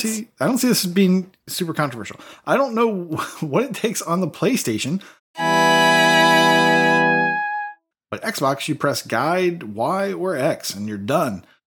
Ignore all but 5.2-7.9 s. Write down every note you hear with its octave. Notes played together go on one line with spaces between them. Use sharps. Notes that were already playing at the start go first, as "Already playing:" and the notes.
E3 G3 B3 E4 G#5 B5